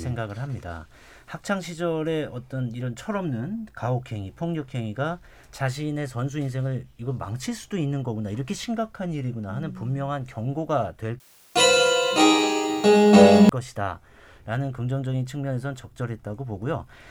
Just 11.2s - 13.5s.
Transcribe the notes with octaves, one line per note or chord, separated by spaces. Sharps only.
F4 B4 C5 B5
D#4 G4 G#4
G#3
G2 G3 G#3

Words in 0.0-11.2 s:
생각을 합니다. 학창 시절에 어떤 이런 철없는 가혹행위, 폭력행위가 자신의 선수 인생을 이거 망칠 수도 있는 거구나 이렇게 심각한 일이구나 하는 분명한 경고가 될